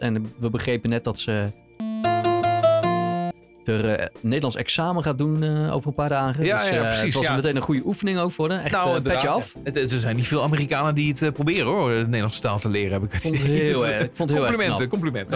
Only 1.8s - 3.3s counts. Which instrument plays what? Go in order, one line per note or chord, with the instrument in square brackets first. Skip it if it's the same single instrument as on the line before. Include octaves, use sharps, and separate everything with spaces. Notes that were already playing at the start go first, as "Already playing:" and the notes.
Already playing: [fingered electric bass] A3
[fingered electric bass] A2 [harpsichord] F4
[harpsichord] F4
[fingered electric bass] A2 [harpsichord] F4
[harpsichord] E4
[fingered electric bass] F3 [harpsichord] F4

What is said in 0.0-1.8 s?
En we begrepen net dat ze